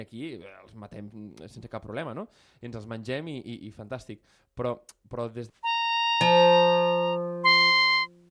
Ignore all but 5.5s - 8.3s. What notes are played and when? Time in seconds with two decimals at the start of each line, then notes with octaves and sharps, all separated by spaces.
5.63 A#5
6.21 F3
7.44 C6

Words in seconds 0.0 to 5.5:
i aquí eh, els matem sense cap problema, no? I ens els mengem i, i, i fantàstic. Però, però des